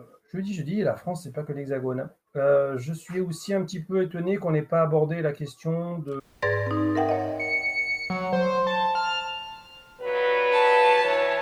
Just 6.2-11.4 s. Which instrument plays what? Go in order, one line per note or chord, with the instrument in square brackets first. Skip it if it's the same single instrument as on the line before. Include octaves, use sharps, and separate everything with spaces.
[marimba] G#2 G#4 B4 D5 A6 A#6
C4 D#4
A#4 E5 F#5 G5
C#5 D#5
[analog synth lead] C#7
F#3
C5
A5
F6
[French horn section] G2 F#3 B4
[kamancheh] A5
[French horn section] E3 C#5